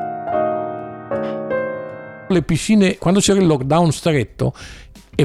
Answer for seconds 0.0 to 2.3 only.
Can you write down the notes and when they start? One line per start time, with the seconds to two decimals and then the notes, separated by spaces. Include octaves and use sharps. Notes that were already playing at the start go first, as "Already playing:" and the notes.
Already playing: D#3 A3 D#4 F#4 F5 F#5
0.27 F5
0.32 D#3 A3 D#4 F#4 D#5
1.11 D#3 A3 D#4 F#4 C#5
1.50 C5